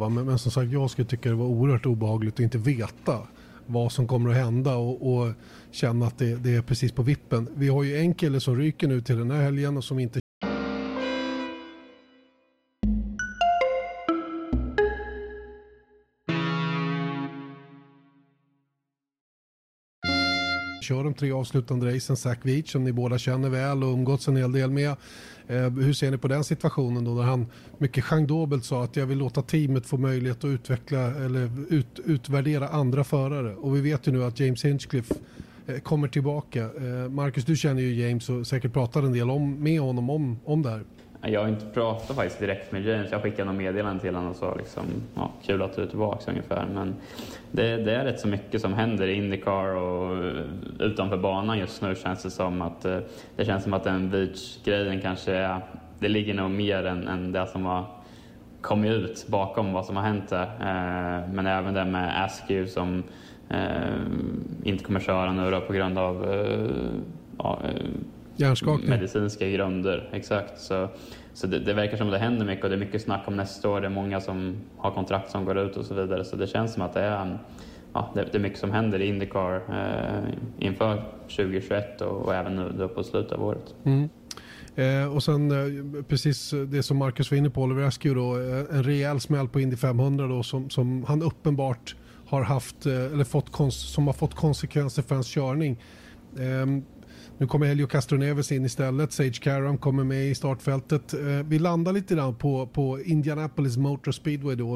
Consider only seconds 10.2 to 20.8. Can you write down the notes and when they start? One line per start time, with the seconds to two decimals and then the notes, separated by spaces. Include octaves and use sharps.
10.43 C#2 C4 D4 A#4 D5
10.96 E4 B4 C5
12.83 G#1
13.19 F#6
13.41 F5
13.61 C5
14.09 E4
14.53 B1
14.78 G#4
16.29 C#3 E3
20.04 F2 C#4 F5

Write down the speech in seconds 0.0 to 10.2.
Va? Men, men som sagt, jag skulle tycka det var oerhört obehagligt att inte veta vad som kommer att hända och, och känna att det, det, är precis på vippen. Vi har ju en kille som ryker nu till den här helgen och som inte